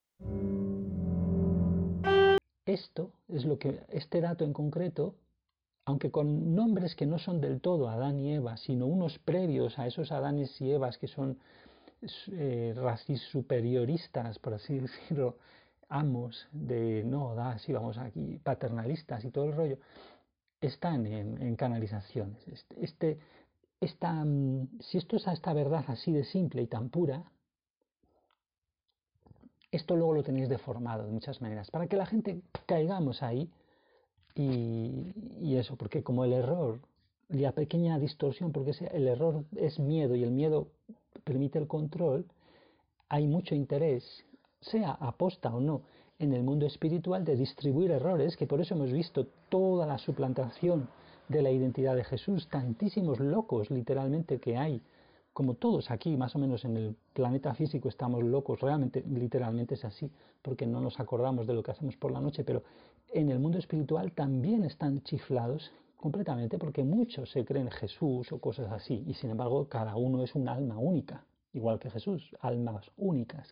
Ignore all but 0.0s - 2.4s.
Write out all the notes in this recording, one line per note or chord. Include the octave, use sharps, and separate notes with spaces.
C#2 G2
F1 G2
G4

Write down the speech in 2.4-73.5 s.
esto es lo que, este dato en concreto, aunque con nombres que no son del todo Adán y Eva, sino unos previos a esos Adanes y Evas que son eh, racis superioristas, por así decirlo, amos de no, da, sí, vamos aquí, paternalistas y todo el rollo, están en, canalizaciones. Este, este mm, si esto es esta verdad así de simple y tan pura, esto luego lo tenéis deformado de muchas maneras, para que la gente caigamos ahí y, y eso, porque como el error la pequeña distorsión, porque el error es miedo y el miedo permite el control, hay mucho interés, sea aposta o no, en el mundo espiritual de distribuir errores, que por eso hemos visto toda la suplantación de la identidad de Jesús, tantísimos locos literalmente que hay, como todos aquí, más o menos en el planeta físico estamos locos, realmente, literalmente es así, porque no nos acordamos de lo que hacemos por la noche, pero en el mundo espiritual también están chiflados completamente porque muchos se creen Jesús o cosas así, y sin embargo cada uno es un alma única, igual que Jesús, almas únicas